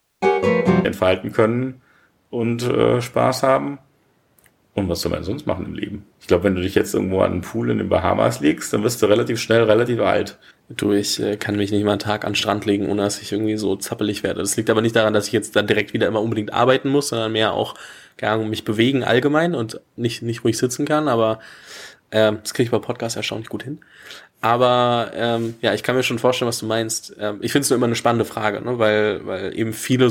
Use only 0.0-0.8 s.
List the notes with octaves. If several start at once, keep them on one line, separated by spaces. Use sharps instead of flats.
G4 A#4 C#5 F#5 G#5
F3 A3 A#4 B4 C#5
F#2 C3 F3 G3 F#4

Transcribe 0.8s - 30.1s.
entfalten können und äh, Spaß haben. Und was soll man sonst machen im Leben? Ich glaube, wenn du dich jetzt irgendwo an einen Pool in den Bahamas legst, dann wirst du relativ schnell relativ alt. Du, ich äh, kann mich nicht mal einen Tag an den Strand legen, ohne dass ich irgendwie so zappelig werde. Das liegt aber nicht daran, dass ich jetzt dann direkt wieder immer unbedingt arbeiten muss, sondern mehr auch gar mich bewegen allgemein und nicht, nicht ruhig sitzen kann. Aber äh, das kriege ich bei Podcasts erstaunlich gut hin. Aber ähm, ja, ich kann mir schon vorstellen, was du meinst. Ähm, ich finde es nur immer eine spannende Frage, ne? weil, weil eben viele